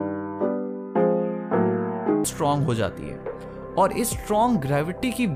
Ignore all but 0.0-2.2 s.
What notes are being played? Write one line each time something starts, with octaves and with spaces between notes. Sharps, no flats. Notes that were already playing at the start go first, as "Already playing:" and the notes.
Already playing: G2 D#3 G3
G3 B3 D4 G4
F3 G#3 C4
A2 F#3 A#3
D#3 G#3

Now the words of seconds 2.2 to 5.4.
स्ट्रांग हो जाती है। और इस स्ट्रांग ग्रेविटी की